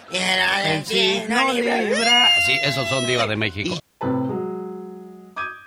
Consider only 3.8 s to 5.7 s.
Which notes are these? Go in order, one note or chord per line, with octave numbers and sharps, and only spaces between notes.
A2 C3 C4 B4 A5
F#3 G#3
D6 D#6 G6 G#6 D#7